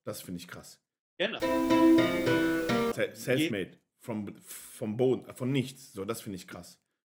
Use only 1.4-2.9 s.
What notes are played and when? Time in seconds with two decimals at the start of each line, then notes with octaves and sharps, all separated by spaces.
1.42 C4 E4
1.70 C4 E4
1.98 F3 G#3
2.26 E3 G3
2.69 G3 A#3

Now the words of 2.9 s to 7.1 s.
Selfmade, vom, vom Boden, von nichts. So, das finde ich krass.